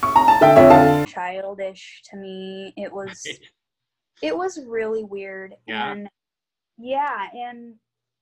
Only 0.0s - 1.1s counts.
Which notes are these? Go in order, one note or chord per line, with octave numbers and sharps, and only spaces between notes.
C#6
A#5
A5
D3 E5 G5
F2 C#5 E5
D3 F5 A5